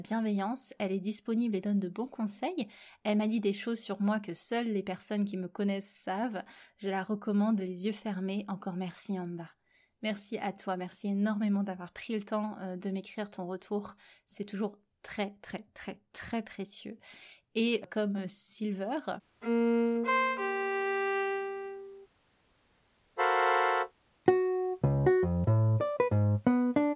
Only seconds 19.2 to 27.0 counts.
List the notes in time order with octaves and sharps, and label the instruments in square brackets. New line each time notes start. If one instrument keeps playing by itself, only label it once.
[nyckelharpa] A#3
C5
G4
[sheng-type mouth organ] F#4 A4 A#4 C5 F5 B5
[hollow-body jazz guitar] F#4
C#2
F#4
F2
A2
D5
B4
G#2
B3
D4